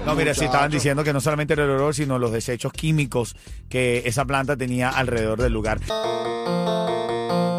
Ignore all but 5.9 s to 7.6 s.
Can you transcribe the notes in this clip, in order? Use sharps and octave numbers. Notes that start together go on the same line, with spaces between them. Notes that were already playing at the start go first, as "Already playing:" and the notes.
Already playing: A3 D#5
A#2
A#2
F3
A3
A#2
A#2
F3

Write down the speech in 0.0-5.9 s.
No, mira, sí Muchacho. estaban diciendo que no solamente era el olor, sino los desechos químicos que esa planta tenía alrededor del lugar.